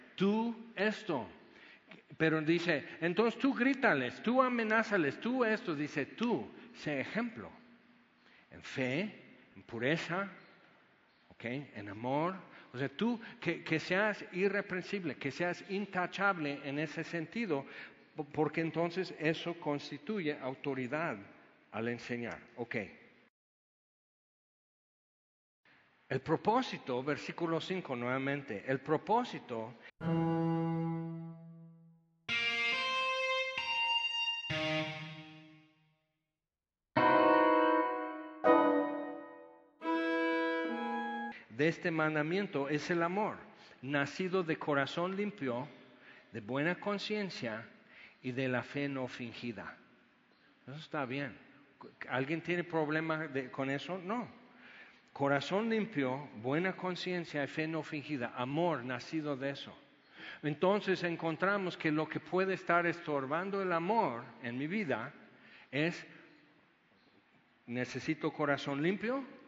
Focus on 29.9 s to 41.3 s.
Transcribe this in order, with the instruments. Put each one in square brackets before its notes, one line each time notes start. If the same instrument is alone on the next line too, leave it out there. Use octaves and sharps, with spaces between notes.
[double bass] E3
[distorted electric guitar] A#3
C5
A#5
D#3
[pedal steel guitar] D#4 E4 F#4 B4 C5
[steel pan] D4 E4 B4 D#5 F#5
[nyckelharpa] E4 B4
A#3 G#5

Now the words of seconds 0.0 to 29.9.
Tú esto. Pero dice, entonces tú grítales, tú amenázales, tú esto. Dice, tú, sé ejemplo. En fe, en pureza, ¿okay? en amor. O sea, tú que, seas irreprensible, que seas intachable en ese sentido, porque entonces eso constituye autoridad al enseñar. Okay. El propósito, versículo 5 nuevamente, el propósito